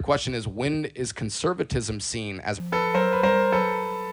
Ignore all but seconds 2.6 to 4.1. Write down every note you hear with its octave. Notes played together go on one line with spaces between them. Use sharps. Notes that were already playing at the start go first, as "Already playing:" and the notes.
Already playing: F3
A4 B4
F#3 A#4 C5
B4
G3 A#4 C5
F#3 A4 B4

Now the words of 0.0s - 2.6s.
question is when is conservatism seen as